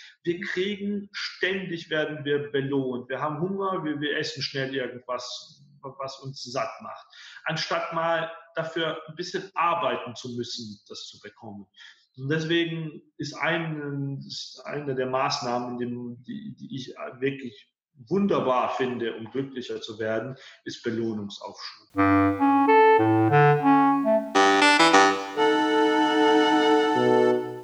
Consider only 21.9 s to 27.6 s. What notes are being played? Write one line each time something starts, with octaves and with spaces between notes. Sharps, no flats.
G2
C#4
A4
A2
D3
C#4
A3
G2
D4
E3
G2
D#4 A4 F#5
B2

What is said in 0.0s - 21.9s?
Wir kriegen ständig werden wir belohnt. Wir haben Hunger, wir, wir essen schnell irgendwas, was uns satt macht. Anstatt mal dafür ein bisschen arbeiten zu müssen, das zu bekommen. Und deswegen ist, ein, ist eine der Maßnahmen, die, die ich wirklich wunderbar finde, um glücklicher zu werden, ist Belohnungsaufschub.